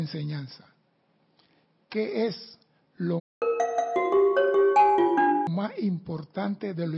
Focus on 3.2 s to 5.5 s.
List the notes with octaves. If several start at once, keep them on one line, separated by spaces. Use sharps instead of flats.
A#4
F5
F5
F#4
G4
C#5
G4
G#5
F4
D4